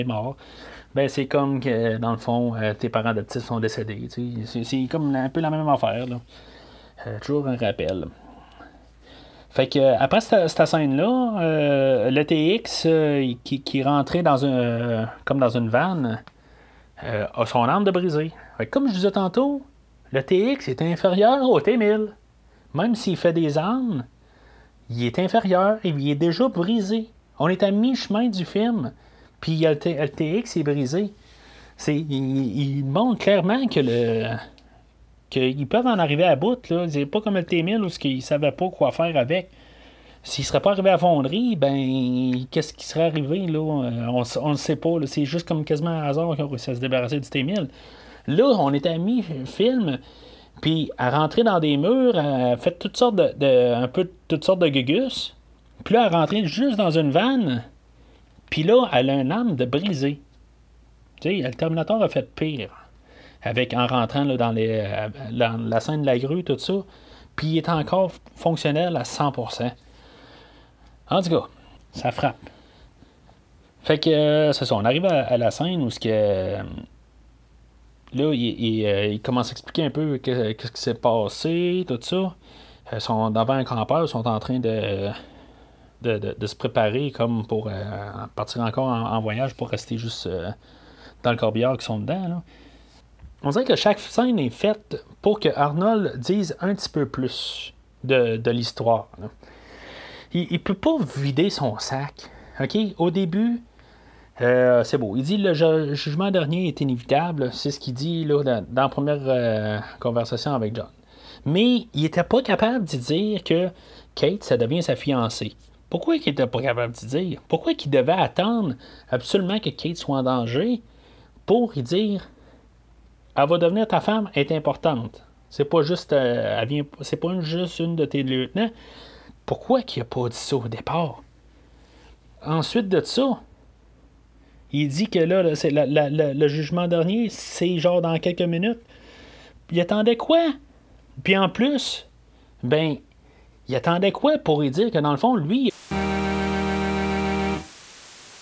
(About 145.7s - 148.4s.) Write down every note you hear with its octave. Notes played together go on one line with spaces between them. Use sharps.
D#2 G3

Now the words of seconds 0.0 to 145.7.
mort. Ben, c'est comme dans le fond, euh, tes parents adoptifs sont décédés. C'est, comme un peu la même affaire. Euh, toujours un rappel. Fait que après cette, scène-là, le TX qui, qui rentrait dans un comme dans une vanne, euh, a son arme de briser. Comme je disais tantôt, le TX est inférieur au T1000. Même s'il fait des armes, il est inférieur et il est déjà brisé. On est à mi-chemin du film, puis le, TX est brisé. C'est, il, montre clairement que le qu'ils peuvent en arriver à bout. Là. C'est pas comme le T1000 où ils ne savaient pas quoi faire avec. S'il ne serait pas arrivé à fonderie, ben, qu'est-ce qui serait arrivé, là? Euh, on ne sait pas, C'est juste comme quasiment un hasard qu'ils ont réussi à se débarrasser du T-1000. Là, on était à mi-film, puis à rentrer dans des murs, à fait toutes sortes de, un peu toutes sortes de gugus. Puis là, à rentrer juste dans une vanne, puis là, elle a un âme de brisé. Tu sais, le Terminator a fait pire. Avec, en rentrant dans, les, euh, la scène de la grue, tout ça. Puis il est encore fonctionnel à 100%. En tout cas, ça frappe. Fait que euh, c'est ça, on arrive à, la scène où ce que. Euh, là, il, euh, il, commence à expliquer un peu qu'est-ce qui s'est passé, tout ça. Ils sont devant un campeur, ils sont en train de, de, se préparer comme pour partir encore en, voyage pour rester juste dans le corbillard qui sont dedans. On dirait que chaque scène est faite pour que Arnold dise un petit peu plus de, de l'histoire il, ne peut pas vider son sac. OK? Au début, euh, c'est beau. Il dit le jugement dernier est inévitable. C'est ce qu'il dit là, dans, la première euh, conversation avec John. Mais il n'était pas capable de dire que Kate, ça devient sa fiancée. Pourquoi il n'était pas capable de dire? Pourquoi il devait attendre absolument que Kate soit en danger pour y dire Elle va devenir ta femme, est importante. C'est pas juste euh, elle vient, c'est pas juste une de tes lieutenants. Pourquoi qu'il n'a pas dit ça au départ? Ensuite de ça, il dit que là, c'est le jugement dernier, c'est genre dans quelques minutes. Il attendait quoi? Puis en plus, ben, il attendait quoi pour lui dire que dans le fond, lui